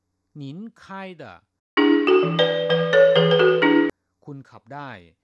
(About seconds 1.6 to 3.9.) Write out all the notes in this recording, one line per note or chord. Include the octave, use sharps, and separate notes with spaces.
D4 E4 G#4
F#4 A4
E3
B4 D5
E3 B4 D5
A4 C#5
E3 G#4 B4
B4
F#4 A4
D4 E4 G#4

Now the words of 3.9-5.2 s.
คุณขับได้